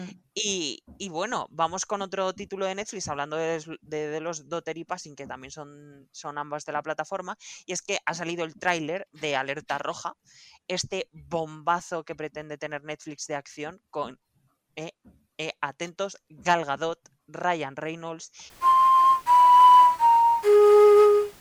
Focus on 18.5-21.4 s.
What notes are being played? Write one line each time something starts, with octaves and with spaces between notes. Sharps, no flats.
C6
B5
A#5
G#4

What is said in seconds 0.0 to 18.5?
y, bueno, vamos con otro título de Netflix, hablando de, los Dotter Passing, que también son, son ambas de la plataforma. Y es que ha salido el tráiler de Alerta Roja, este bombazo que pretende tener Netflix de acción con, eh, eh, atentos, Gal Gadot, Ryan Reynolds